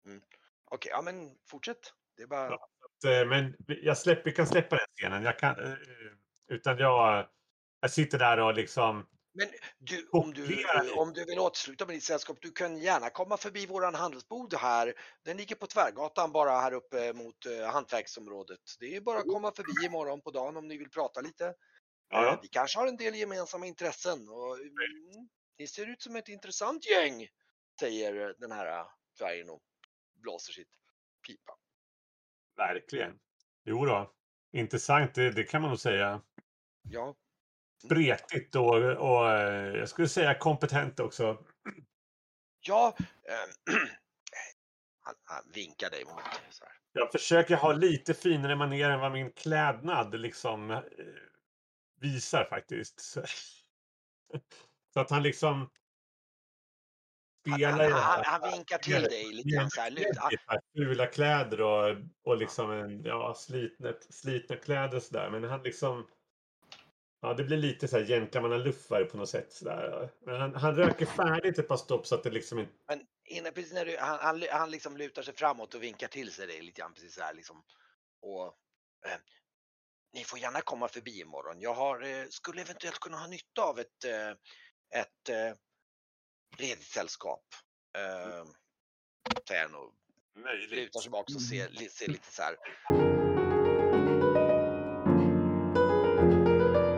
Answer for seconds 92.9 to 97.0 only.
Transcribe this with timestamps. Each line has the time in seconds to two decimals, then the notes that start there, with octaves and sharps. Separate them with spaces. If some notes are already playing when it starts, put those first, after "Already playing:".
Already playing: F#1 F2 D3 G#4
92.99 A#4
93.18 G#4
93.37 F#4
93.51 G#4
93.65 A#4
93.79 G#4
93.93 F#2 D3 G#3 F#4
94.07 A#4
94.21 B4
94.35 D#5
94.49 D#5
95.06 F#2 D3 F3 A#3
95.75 B4
95.89 G#4
96.04 A#4
96.17 F1 F2 F3 G#4
96.31 G#4
96.46 A#4
96.60 B4
96.74 D5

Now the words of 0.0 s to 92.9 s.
Okej, ja men fortsätt. Det är bara... Ja. Eh, Men jag släpper, vi kan släppa den scenen. Jag kan, eh, utan jag, jag sitter där och liksom... Men du, om du, om du vill återsluta med ditt sällskap, du kan gärna komma förbi våran handelsbod här. Den ligger på Tvärgatan bara här uppe mot eh, hantverksområdet. Det är bara att komma förbi imorgon på dagen om ni vill prata lite. Ja, Vi kanske har en del gemensamma intressen och mm, ni ser ut som ett intressant gäng, säger den här eh, dvärgen och blåser sitt pipa. verkligen. Jo då. Intressant, det, det kan man nog säga. Ja, Spretigt och, och eh, jag skulle säga kompetent också. ja. Eh, han, han vinkar dig mot så här. Jag försöker ha lite finare manér än vad min klädnad liksom eh, visar faktiskt. Så, att han liksom spelar Han, han, här. han vinkar till dig lite så här. Luta. Fula kläder och, och liksom en, ja, slitna, slitna kläder och sådär. Men han liksom... Ja, det blir lite så här gentlemannaluffare på något sätt. Sådär. Men han, han röker färdigt ett par stopp så att det liksom inte... Men innan, precis när du, han, han, han liksom lutar sig framåt och vinkar till sig dig lite grann precis så här liksom. Och eh, ni får gärna komma förbi imorgon. Jag har, eh, skulle eventuellt kunna ha nytta av ett, eh, ett eh, ledigt sällskap. Eh, säger han och Möjligt. lutar sig bak och ser, ser lite så här